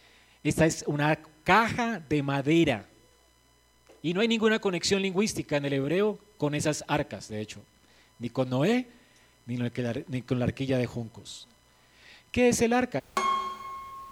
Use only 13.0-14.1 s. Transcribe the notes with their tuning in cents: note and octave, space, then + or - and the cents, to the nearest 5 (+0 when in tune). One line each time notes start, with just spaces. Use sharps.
C#6 -40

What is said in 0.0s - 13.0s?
Esta es una caja de madera. Y no hay ninguna conexión lingüística en el hebreo con esas arcas, de hecho. Ni con Noé, ni con la arquilla de juncos. ¿Qué es el arca?